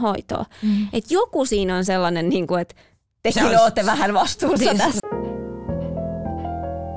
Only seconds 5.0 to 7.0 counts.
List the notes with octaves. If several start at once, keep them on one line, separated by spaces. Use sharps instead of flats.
G#4
C#2 C3 F3 A#3 A#4
E1 E2 E3 G#3 C4 C#5
E5
E1 E2 E3 G5
F5
C#5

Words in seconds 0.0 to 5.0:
hoitoa. Mm. Et joku siinä on sellainen, niin kuin, että tekin on, olette vähän vastuussa niin, tästä.